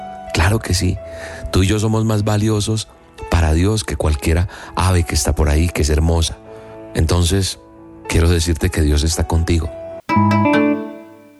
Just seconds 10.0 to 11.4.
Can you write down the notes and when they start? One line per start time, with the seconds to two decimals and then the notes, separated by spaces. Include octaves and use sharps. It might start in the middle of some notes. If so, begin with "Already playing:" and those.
10.09 E4
10.16 G#2
10.31 E4
10.45 D4
10.53 A3